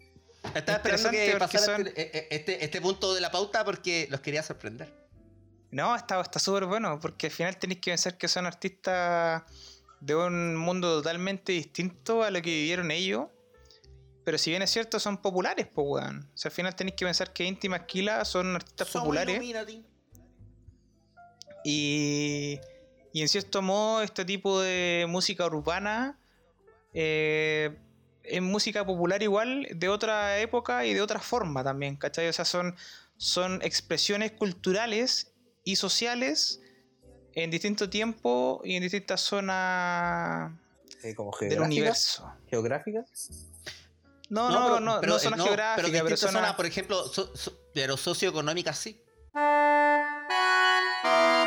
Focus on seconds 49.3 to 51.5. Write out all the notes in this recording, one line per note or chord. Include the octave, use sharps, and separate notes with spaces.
D4
F#4 G#5 B5 F#6
B3 E4 A#5 C6 D6 F6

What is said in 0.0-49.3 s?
esperando Interesante que porque pasara son- este, eh, este, este punto de la pauta porque los quería sorprender. No, está está súper bueno, porque al final tenéis que pensar que son artistas de un mundo totalmente distinto a lo que vivieron ellos. Pero si bien es cierto, son populares, pues, weón. O sea, al final tenéis que pensar que Inti Masquila son artistas populares. Illuminati. Y, y en cierto modo, este tipo de música urbana eh, es música popular igual de otra época y de otra forma también, ¿cachai? O sea, son, son expresiones culturales y sociales en distinto tiempo y en distintas zonas Eh, como del universo. ¿Geográfica? No, no, no, no, pero- zonas no, geográficas, pero pero, distintas zonas... zonas, por ejemplo, so- so- pero socioeconómicas sí.